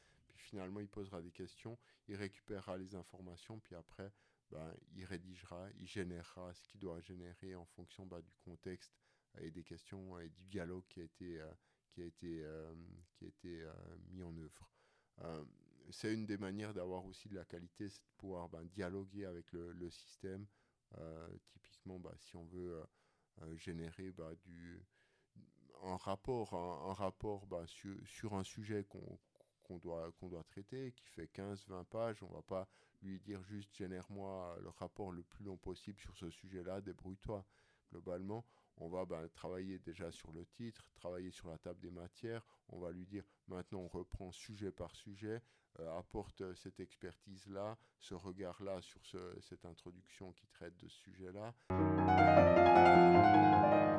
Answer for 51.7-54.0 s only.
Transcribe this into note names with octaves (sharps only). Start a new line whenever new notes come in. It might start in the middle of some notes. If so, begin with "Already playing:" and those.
Already playing: F#2
D#3
F#2 G#5
F#5
D#3 F5
D#5
F2 D5
D#5
F3 F5
G#5
F2 F#5
F5
F3
G#2 F5
F#5
D#3 G#5
F#5
G#2 G#5
D5
D#3 D#5
D#5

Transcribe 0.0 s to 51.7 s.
Puis finalement, il posera des questions, il récupérera les informations, puis après, bah, il rédigera, il générera ce qu'il doit générer en fonction bah, du contexte et des questions et du dialogue qui a été. Euh, qui a été, euh, qui a été euh, mis en œuvre. Euh, c'est une des manières d'avoir aussi de la qualité, c'est de pouvoir ben, dialoguer avec le, système. typiquement, bah, si on veut générer bah, du, un rapport, un, rapport sur, un sujet qu'on doit, qu'on doit traiter, qui fait 15-20 pages, on va pas lui dire juste génère-moi le rapport le plus long possible sur ce sujet-là, débrouille-toi. Globalement, on va ben, travailler déjà sur le titre, travailler sur la table des matières. On va lui dire maintenant on reprend sujet par sujet, euh, apporte cette expertise-là, ce regard-là sur cette introduction qui traite de ce sujet-là,